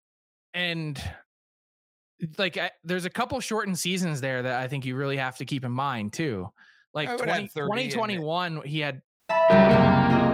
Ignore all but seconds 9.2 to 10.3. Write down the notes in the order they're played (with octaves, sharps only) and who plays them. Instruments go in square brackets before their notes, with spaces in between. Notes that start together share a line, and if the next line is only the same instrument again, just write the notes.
[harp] E5 A5 B5
[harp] C#2 G3 G4 [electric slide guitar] F#4 A#4
[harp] F#1 C2 C#7 [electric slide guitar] A#3
[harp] F4 G#4 D#5